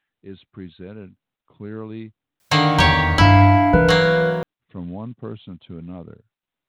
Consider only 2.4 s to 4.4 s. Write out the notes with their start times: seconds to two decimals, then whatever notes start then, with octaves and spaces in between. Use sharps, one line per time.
2.51 D3 D#3 A#3
2.78 E2 G4 C#5 A#5
3.18 G2 C#4 D4 E4 F5
3.73 E3 A#4 B4
3.88 F#3 A#3